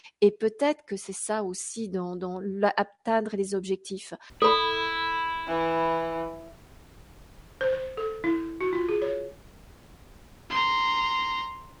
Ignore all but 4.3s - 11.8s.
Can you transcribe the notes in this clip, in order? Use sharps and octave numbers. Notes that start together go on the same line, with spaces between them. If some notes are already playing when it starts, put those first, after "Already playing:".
E4 A4 B5
E3
C5
C5
A4
E4
F#4
F4
G#4
C#5
A#5 C6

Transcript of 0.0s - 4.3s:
Et peut-être que c'est ça aussi dans, dans atteindre les objectifs.